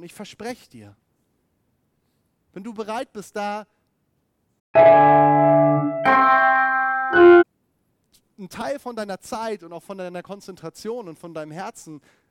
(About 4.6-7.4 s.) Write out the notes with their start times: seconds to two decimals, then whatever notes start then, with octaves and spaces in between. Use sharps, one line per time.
4.75 D3 E5 G#5
6.05 C4 G5 C6 C#6
7.13 F4 F#6